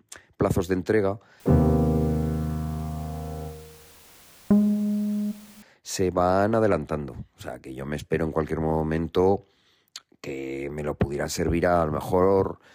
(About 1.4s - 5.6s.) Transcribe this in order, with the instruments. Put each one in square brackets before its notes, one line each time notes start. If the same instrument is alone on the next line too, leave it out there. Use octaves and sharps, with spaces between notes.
[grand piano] D#2 C3 B3 A#4
[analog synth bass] G#3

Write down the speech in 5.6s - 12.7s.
se van adelantando. O sea, que yo me espero en cualquier momento que me lo pudieran servir a, lo mejor